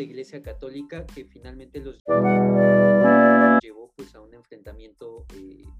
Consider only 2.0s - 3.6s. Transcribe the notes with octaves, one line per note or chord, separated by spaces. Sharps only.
E2 B2 G3 D5
F#5
D5
B2 A#3 C#4 E4
D5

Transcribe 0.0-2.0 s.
Iglesia Católica que finalmente los